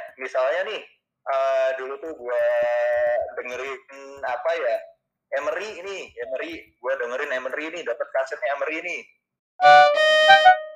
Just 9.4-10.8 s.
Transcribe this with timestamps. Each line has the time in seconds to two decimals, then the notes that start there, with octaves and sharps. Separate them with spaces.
9.62 D5 F#5
9.95 D#5
10.29 G5
10.45 F#5